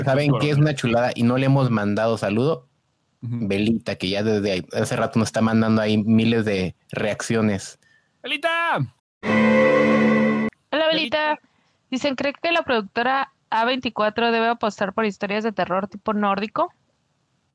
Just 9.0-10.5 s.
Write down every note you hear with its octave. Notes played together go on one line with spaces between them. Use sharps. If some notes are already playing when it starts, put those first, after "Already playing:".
A2 D3 A3 F#4 B4 C5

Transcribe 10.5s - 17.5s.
Hola, Belita. Dicen, ¿cree que la productora A24 debe apostar por historias de terror tipo nórdico?